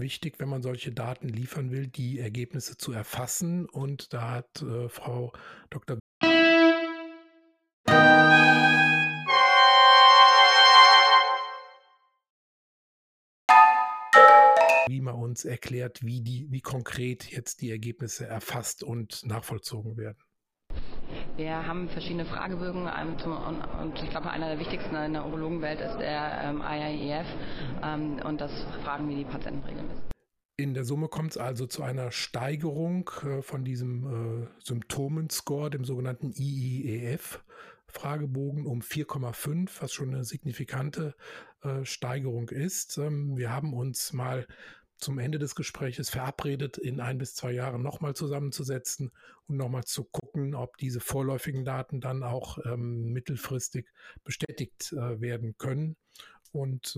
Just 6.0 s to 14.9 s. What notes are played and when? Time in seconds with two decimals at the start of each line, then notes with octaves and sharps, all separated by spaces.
6.23 E4
7.88 D#3 B3 D#5 G5
8.30 G#5
9.28 F#4 A4 C5 C#5 G5 C6
13.49 F#5 A5 B5 D#6 A6 D#7
14.13 A#4 C5 D5 G#5 E6 A#6
14.28 G#5
14.57 E5 A#5
14.69 D#7 E7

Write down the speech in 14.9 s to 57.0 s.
Wiemer uns erklärt, wie die, wie konkret jetzt die Ergebnisse erfasst und nachvollzogen werden. Wir haben verschiedene Fragebögen und ich glaube, einer der wichtigsten in der Urologenwelt ist der ähm, IIEF ähm, und das fragen wir die Patienten regelmäßig. In der Summe kommt es also zu einer Steigerung äh, von diesem äh, Symptomenscore, dem sogenannten IIEF-Fragebogen um 4,5, was schon eine signifikante äh, Steigerung ist. Ähm, wir haben uns mal zum Ende des Gespräches verabredet, in ein bis zwei Jahren nochmal zusammenzusetzen und nochmal zu gucken, ob diese vorläufigen Daten dann auch ähm, mittelfristig bestätigt äh, werden können. Und